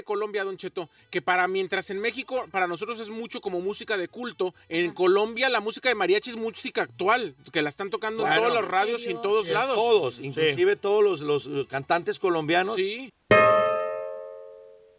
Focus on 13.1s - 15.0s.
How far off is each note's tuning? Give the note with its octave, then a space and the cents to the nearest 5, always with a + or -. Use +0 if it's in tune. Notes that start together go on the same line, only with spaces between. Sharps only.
A4 +0 C5 +45 D#5 +0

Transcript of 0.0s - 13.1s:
Colombia, Don Cheto, que para mientras en México para nosotros es mucho como música de culto, en Colombia la música de mariachi es música actual, que la están tocando Claro. en todas las radios y en todos En lados. Todos, inclusive todos los, los, cantantes colombianos Sí.